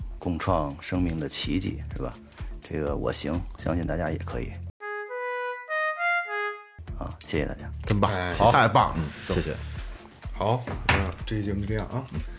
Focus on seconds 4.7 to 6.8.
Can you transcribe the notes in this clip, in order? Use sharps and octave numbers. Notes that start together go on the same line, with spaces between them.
G#4
B4
D#5
F5
G#4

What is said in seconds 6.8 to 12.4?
啊！谢谢大家。真棒哎，太棒嗯，谢谢。好，那这期节目就这样啊。